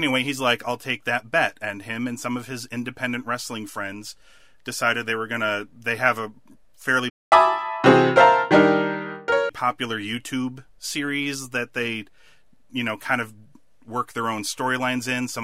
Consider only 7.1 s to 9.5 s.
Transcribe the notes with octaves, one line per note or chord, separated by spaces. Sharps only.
E5 G#5 A5 B5 D6 D#6
C3 E3 C4 F#4 G#4
A#4 C5 E5 F5 A5 A#5
D#3 G3 D4 D#4 A#4
A#4 C#5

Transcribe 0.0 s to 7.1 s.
anyway, he's like, I'll take that bet. And him and some of his independent wrestling friends decided they were gonna. They have a fairly